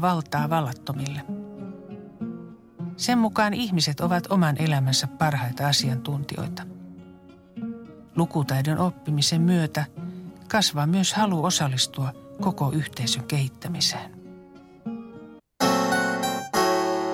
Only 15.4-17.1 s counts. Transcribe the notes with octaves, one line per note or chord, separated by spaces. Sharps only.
A#2 F#3 A3 C4 E5
F#5
G5
A2 F#3 A3 G#5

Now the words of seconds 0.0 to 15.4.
valtaa vallattomille. Sen mukaan ihmiset ovat oman elämänsä parhaita asiantuntijoita. Lukutaidon oppimisen myötä kasvaa myös halu osallistua koko yhteisön kehittämiseen.